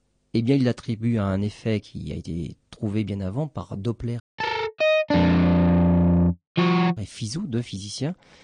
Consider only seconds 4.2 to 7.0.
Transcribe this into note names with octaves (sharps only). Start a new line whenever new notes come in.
A4 A#4
D#5
F2 D4
F3 F#4